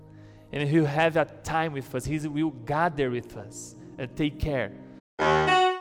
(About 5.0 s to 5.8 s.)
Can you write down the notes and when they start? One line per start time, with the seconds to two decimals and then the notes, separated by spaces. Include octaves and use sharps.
5.19 D#2
5.47 F#4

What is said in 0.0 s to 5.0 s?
and He will have a time with us. He will gather with us and take care